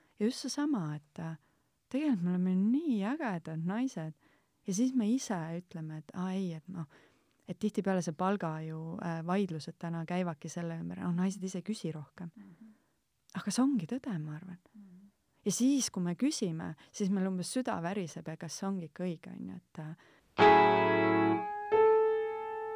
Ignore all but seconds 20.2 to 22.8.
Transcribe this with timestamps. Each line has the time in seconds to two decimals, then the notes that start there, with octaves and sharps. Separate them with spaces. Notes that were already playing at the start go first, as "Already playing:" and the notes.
20.39 A2 F#3 A3 C#4 E4 G#4
21.72 A4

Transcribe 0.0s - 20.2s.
just seesama, et äh, tegelikult me oleme nii ägedad naised ja siis me ise ütleme, et aa ei, et noh, et tihtipeale see palga ju äh, vaidlused täna käivadki selle ümber, noh, naised ise ei küsi rohkem mm. -hmm. aga see ongi tõde, ma arvan mm. -hmm. ja siis, kui me küsime, siis meil umbes süda väriseb ja kas see ongi ikka õige, on ju, et äh,